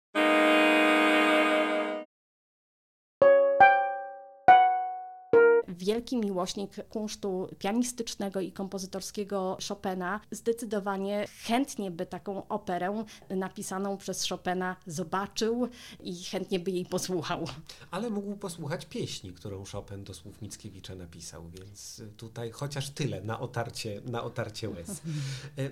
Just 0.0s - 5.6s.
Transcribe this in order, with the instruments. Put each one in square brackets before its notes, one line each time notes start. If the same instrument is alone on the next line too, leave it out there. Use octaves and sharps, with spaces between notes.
[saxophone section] G#3 A#3 B3 D#4
[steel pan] C#5
G5
F#5
A#4